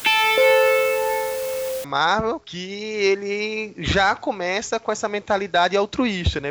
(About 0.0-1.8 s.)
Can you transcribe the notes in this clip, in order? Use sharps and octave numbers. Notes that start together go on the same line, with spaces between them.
A4 D7
C5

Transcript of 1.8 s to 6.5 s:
Marvel que ele já começa com essa mentalidade altruísta, né?